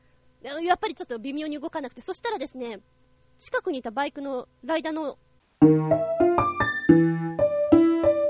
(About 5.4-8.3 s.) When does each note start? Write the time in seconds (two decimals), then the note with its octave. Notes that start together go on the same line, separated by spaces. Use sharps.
5.62 D#3
5.91 E5
6.20 F4
6.38 D6
6.60 A6
6.89 E3
7.39 D5
7.72 E4
8.03 D5